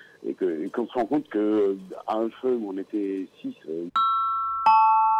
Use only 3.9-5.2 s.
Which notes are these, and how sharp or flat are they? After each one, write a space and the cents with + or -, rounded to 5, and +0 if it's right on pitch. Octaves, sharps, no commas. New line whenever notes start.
C#6 +0 E6 +25
A5 +0 C#6 +20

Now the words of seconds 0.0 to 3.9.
et que qu'on se rend compte que à un feu où on était 6 il